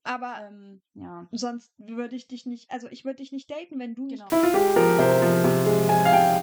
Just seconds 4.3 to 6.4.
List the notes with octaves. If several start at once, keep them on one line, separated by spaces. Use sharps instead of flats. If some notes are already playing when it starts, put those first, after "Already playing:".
E4
F4
G#3 G4
F3 A#4
C3 C5
F3
C3
G#3
G#3 G#5
F5
C3 G5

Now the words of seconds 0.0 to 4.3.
Aber Ähm, ja. sonst würde ich dich nicht, also ich würde dich nicht daten, wenn du nicht Genau.